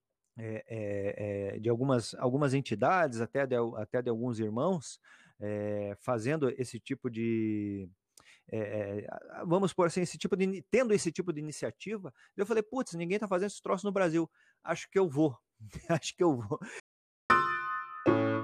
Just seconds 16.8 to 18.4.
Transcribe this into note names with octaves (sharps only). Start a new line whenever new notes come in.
C6 D#6 E6 F#6 A6 D7
A2 C#4